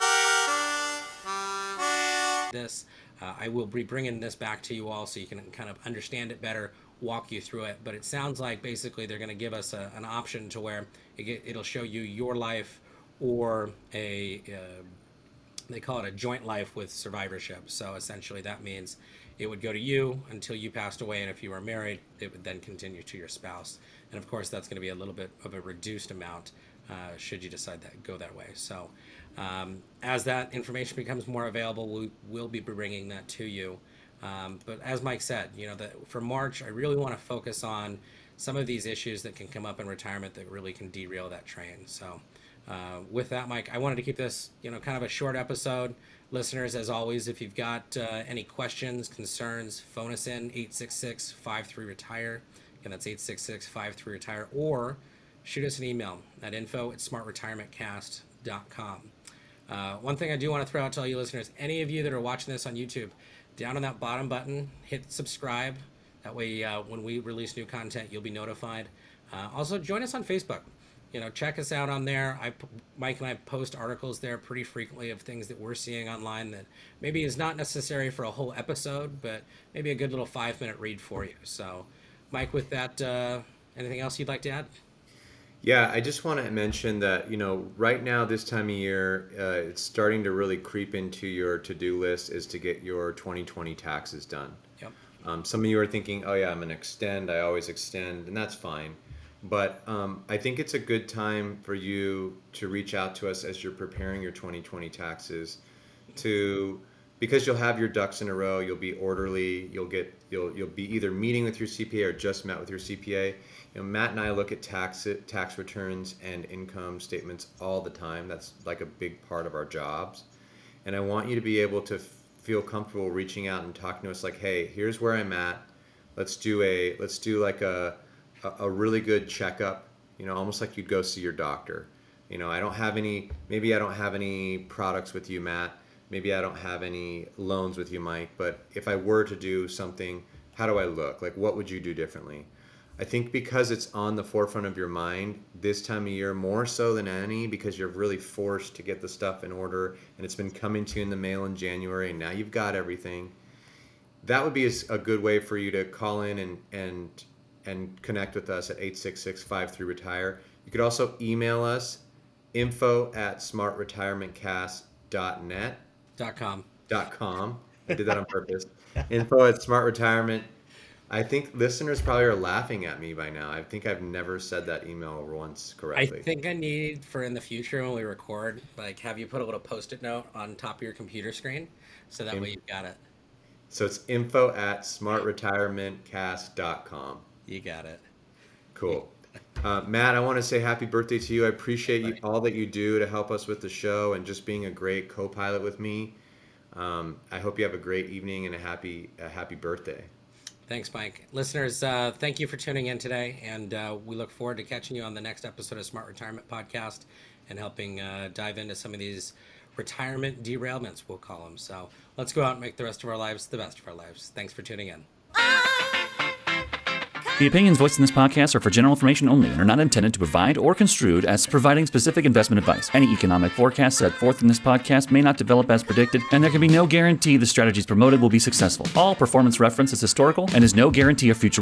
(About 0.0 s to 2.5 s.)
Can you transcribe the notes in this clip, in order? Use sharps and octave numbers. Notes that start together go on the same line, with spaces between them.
G4 A#4 F#5
D4
G3
D4 F#4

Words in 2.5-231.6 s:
this, uh, I will be bringing this back to you all so you can kind of understand it better, walk you through it. But it sounds like basically they're going to give us a, an option to where it, it'll show you your life or a uh, they call it a joint life with survivorship. So essentially, that means it would go to you until you passed away, and if you were married, it would then continue to your spouse. And of course, that's going to be a little bit of a reduced amount uh, should you decide that go that way. So, um, as that information becomes more available, we will be bringing that to you. Um, but as Mike said, you know, that for March, I really want to focus on some of these issues that can come up in retirement that really can derail that train. So. Uh, with that, Mike, I wanted to keep this, you know, kind of a short episode. Listeners, as always, if you've got uh, any questions, concerns, phone us in 866 53 retire. Again, that's 866 53 retire. Or shoot us an email at info at smartretirementcast.com. Uh, one thing I do want to throw out to all you listeners any of you that are watching this on YouTube, down on that bottom button, hit subscribe. That way, uh, when we release new content, you'll be notified. Uh, also, join us on Facebook you know, check us out on there. I, Mike and I post articles there pretty frequently of things that we're seeing online that maybe is not necessary for a whole episode, but maybe a good little five minute read for you. So, Mike, with that, uh, anything else you'd like to add? Yeah, I just want to mention that, you know, right now, this time of year, uh, it's starting to really creep into your to do list is to get your 2020 taxes done. Yep. Um, some of you are thinking, oh, yeah, I'm going to extend. I always extend, and that's fine but um, I think it's a good time for you to reach out to us as you're preparing your 2020 taxes, to because you'll have your ducks in a row. You'll be orderly. You'll get you'll you'll be either meeting with your CPA or just met with your CPA. You know, Matt and I look at tax tax returns and income statements all the time. That's like a big part of our jobs, and I want you to be able to feel comfortable reaching out and talking to us. Like, hey, here's where I'm at. Let's do a let's do like a a, a really good checkup, you know, almost like you'd go see your doctor. You know, I don't have any, maybe I don't have any products with you, Matt. Maybe I don't have any loans with you, Mike. But if I were to do something, how do I look? Like, what would you do differently? I think because it's on the forefront of your mind this time of year, more so than any, because you're really forced to get the stuff in order and it's been coming to you in the mail in January and now you've got everything. That would be a, good way for you to call in and, and and connect with us at 866-53-RETIRE. You could also email us info at smartretirementcast.net. Dot com. Dot com. I did that on purpose. info at smartretirement. I think listeners probably are laughing at me by now. I think I've never said that email once correctly. I think I need for in the future when we record, like have you put a little post-it note on top of your computer screen, so that way you've got it. So it's info at smartretirementcast.com. You got it. Cool. Uh, Matt, I want to say happy birthday to you. I appreciate you, all that you do to help us with the show and just being a great co-pilot with me. Um, I hope you have a great evening and a happy a happy birthday. Thanks, Mike. Listeners, uh, thank you for tuning in today, and uh, we look forward to catching you on the next episode of Smart Retirement Podcast and helping uh, dive into some of these retirement derailments, we'll call them. So let's go out and make the rest of our lives the best of our lives. Thanks for tuning in. The opinions voiced in this podcast are for general information only and are not intended to provide or construed as providing specific investment advice. Any economic forecast set forth in this podcast may not develop as predicted, and there can be no guarantee the strategies promoted will be successful. All performance reference is historical and is no guarantee of future